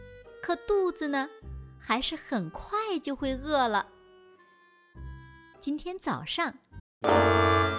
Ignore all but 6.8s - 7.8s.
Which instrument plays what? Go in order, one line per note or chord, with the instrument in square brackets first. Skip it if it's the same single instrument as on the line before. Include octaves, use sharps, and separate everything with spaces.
[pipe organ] F#2 D6 [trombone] A2 [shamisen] D3 A#3